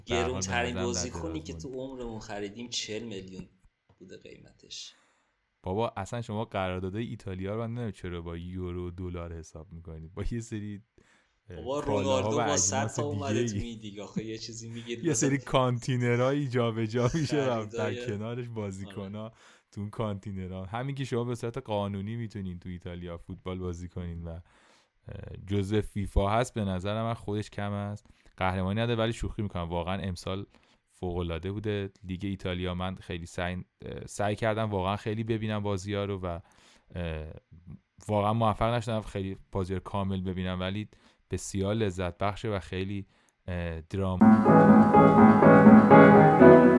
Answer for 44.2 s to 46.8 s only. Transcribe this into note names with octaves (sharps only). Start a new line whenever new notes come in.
A2
E3 G#3 C#4 G#4
A2
E3 G#3 C#4 G#4
A2
E3 G#3 C#4 G#4
A2
E3 G#3 C#4 G#4
D#3
F#3 B3 E4